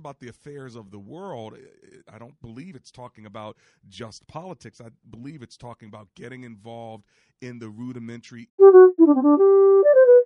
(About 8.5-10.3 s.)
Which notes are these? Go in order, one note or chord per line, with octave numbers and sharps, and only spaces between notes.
G4
F#4
E4
D4
C4
D4
G4
D5
C5
B4